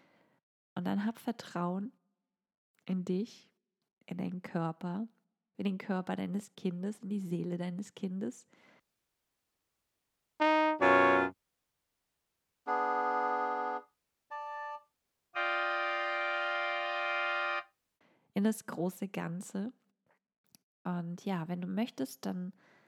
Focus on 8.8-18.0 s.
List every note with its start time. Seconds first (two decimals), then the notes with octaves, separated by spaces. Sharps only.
10.40 D#4
10.81 F#2 B2 F4 C#5
12.67 B3 D4 G#4
14.31 D5 A5
15.35 F4 D5 D#5 F5 G5 D#6